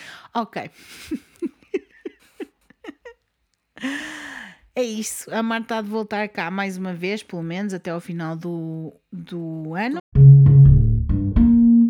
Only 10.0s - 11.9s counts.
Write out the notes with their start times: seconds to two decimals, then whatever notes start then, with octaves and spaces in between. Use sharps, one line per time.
10.15 C#3
10.46 C#3
10.65 D1
11.09 G2
11.36 A#3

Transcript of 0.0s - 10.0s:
Ok. É isso, a Marta há de voltar cá mais uma vez, pelo menos até ao final do, do ano.